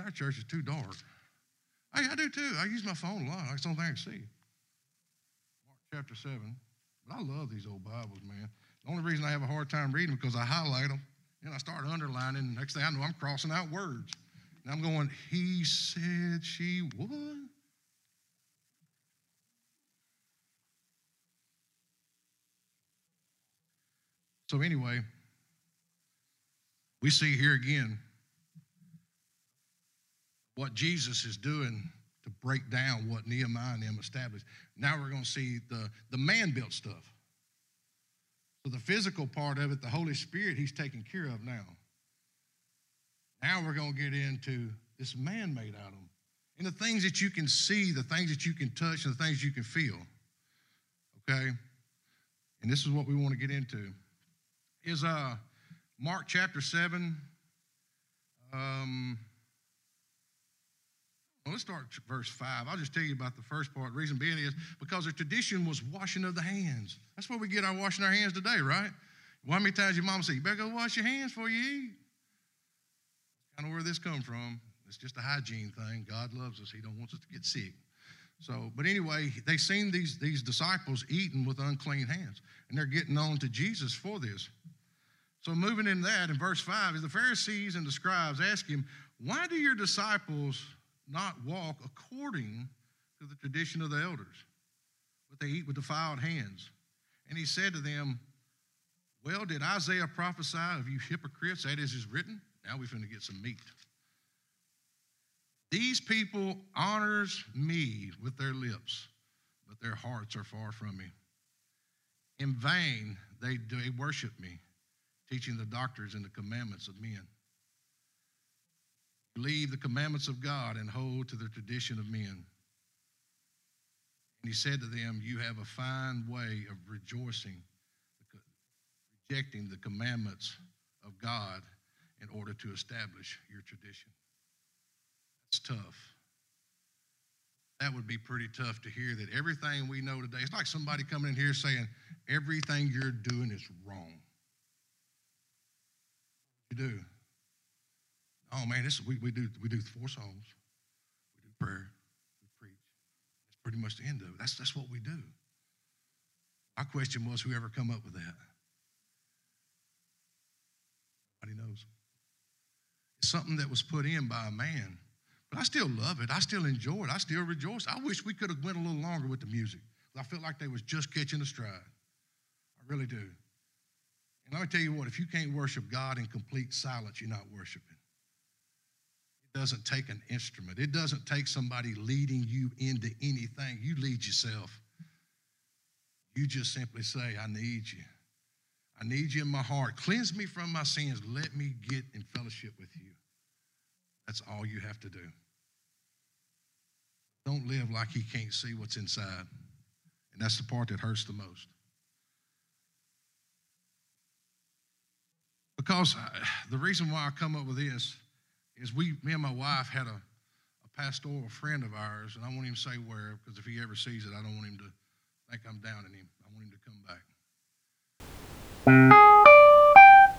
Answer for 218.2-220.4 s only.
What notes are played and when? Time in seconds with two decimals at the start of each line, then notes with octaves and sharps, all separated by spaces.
218.87 C3
219.11 G#4
219.46 D5
219.96 G5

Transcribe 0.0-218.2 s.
our church. It's too dark. Hey, I do too. I use my phone a lot. That's the only thing I can see. Mark chapter seven. But I love these old Bibles, man. The only reason I have a hard time reading because I highlight them and I start underlining. Next thing I know, I'm crossing out words. And I'm going, he said, she would. So, anyway, we see here again what Jesus is doing to break down what Nehemiah and them established. Now we're going to see the, the man built stuff. So, the physical part of it, the Holy Spirit, He's taking care of now. Now we're going to get into this man made them. And the things that you can see, the things that you can touch, and the things you can feel. Okay? And this is what we want to get into is uh, Mark chapter 7. Um, well, let's start verse 5. I'll just tell you about the first part. The reason being is because the tradition was washing of the hands. That's where we get our washing our hands today, right? How many times your mama say, you better go wash your hands before you eat? Kind of where this come from. It's just a hygiene thing. God loves us. He don't want us to get sick. So, but anyway, they seen these, these disciples eating with unclean hands, and they're getting on to Jesus for this. So, moving in that, in verse 5, is the Pharisees and the scribes ask him, Why do your disciples not walk according to the tradition of the elders, but they eat with defiled hands? And he said to them, Well, did Isaiah prophesy of you hypocrites? That is, is written. Now we're going to get some meat. These people honors me with their lips, but their hearts are far from me. In vain they, they worship me teaching the doctors and the commandments of men. Leave the commandments of God and hold to the tradition of men. And he said to them, You have a fine way of rejoicing, rejecting the commandments of God in order to establish your tradition. That's tough. That would be pretty tough to hear that everything we know today, it's like somebody coming in here saying, Everything you're doing is wrong you do? Oh man, this we, we do we do four songs, we do prayer, we preach. That's pretty much the end of it. That's that's what we do. My question was, whoever come up with that? Nobody knows. It's something that was put in by a man, but I still love it. I still enjoy it. I still rejoice. I wish we could have went a little longer with the music. I felt like they was just catching a stride. I really do. And let me tell you what, if you can't worship God in complete silence, you're not worshiping. It doesn't take an instrument, it doesn't take somebody leading you into anything. You lead yourself. You just simply say, I need you. I need you in my heart. Cleanse me from my sins. Let me get in fellowship with you. That's all you have to do. Don't live like he can't see what's inside. And that's the part that hurts the most. Because I, the reason why I come up with this is we, me and my wife had a, a pastoral friend of ours, and I won't even say where, because if he ever sees it, I don't want him to think I'm down in him. I want him to come back.